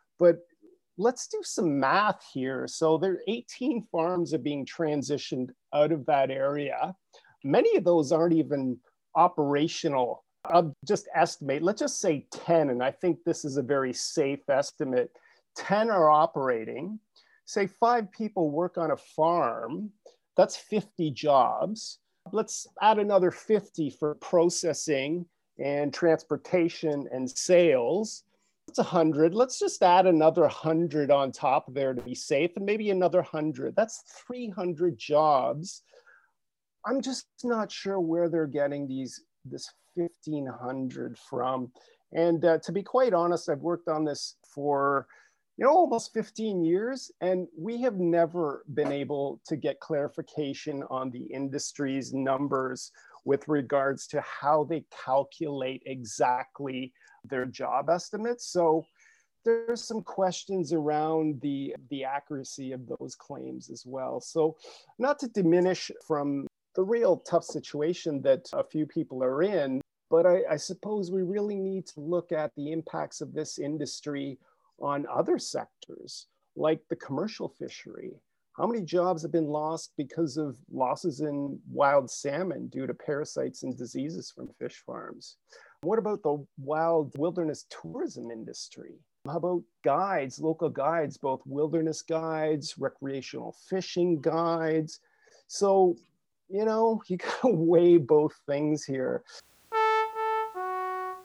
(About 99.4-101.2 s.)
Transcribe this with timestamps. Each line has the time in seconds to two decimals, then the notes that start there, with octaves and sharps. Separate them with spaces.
99.73 A4
100.14 A4
100.56 F#4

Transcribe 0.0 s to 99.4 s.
But let's do some math here. So there are 18 farms are being transitioned out of that area. Many of those aren't even operational. I'll just estimate, let's just say 10, and I think this is a very safe estimate. 10 are operating. Say five people work on a farm, that's 50 jobs. Let's add another 50 for processing and transportation and sales. It's 100. Let's just add another 100 on top there to be safe, and maybe another 100. That's 300 jobs I'm just not sure where they're getting these this 1500 from. And uh, to be quite honest, I've worked on this for you know almost 15 years and we have never been able to get clarification on the industry's numbers with regards to how they calculate exactly their job estimates so there's some questions around the the accuracy of those claims as well so not to diminish from the real tough situation that a few people are in. But I, I, suppose we really need to look at the impacts of this industry on other sectors, like the commercial fishery. How many jobs have been lost because of losses in wild salmon due to parasites and diseases from fish farms? What about the wild wilderness tourism industry? How about guides, local guides, both wilderness guides, recreational fishing guides? So you know, you got to weigh both things here